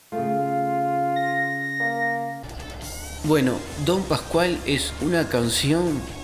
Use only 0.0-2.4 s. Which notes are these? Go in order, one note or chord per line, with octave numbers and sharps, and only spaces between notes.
C#3 A3 F4
A#6
A#3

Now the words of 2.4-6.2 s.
Bueno, Don Pascual es una canción